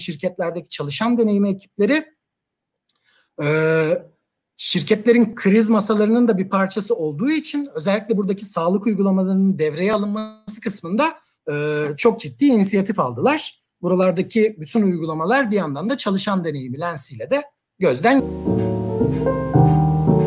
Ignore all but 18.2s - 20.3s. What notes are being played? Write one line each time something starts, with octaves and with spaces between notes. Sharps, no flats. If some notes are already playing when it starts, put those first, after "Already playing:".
Already playing: D#2 D#3 F#3 C4 A#4
A2 F#3 A#3 D#4
A4
C2 C3 D#3 A#4
A#4
C5
D#2 D#3 G3 D4 F#5
D#3 F#3 A3